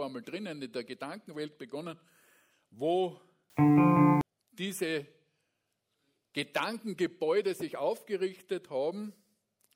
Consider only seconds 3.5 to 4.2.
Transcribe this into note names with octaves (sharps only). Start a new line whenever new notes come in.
D3
F3
D3